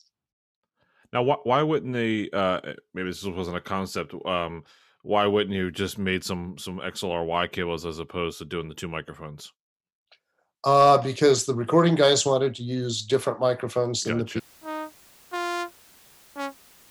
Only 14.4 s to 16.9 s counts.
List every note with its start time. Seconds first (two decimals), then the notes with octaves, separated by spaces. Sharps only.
14.64 D#4
15.33 F4
16.36 C#4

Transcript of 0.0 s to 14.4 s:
now, why why wouldn't they? Uh, maybe this wasn't a concept. Um, why wouldn't you just made some some XLR-Y cables as opposed to doing the two microphones? Uh, because the recording guys wanted to use different microphones than Gotcha.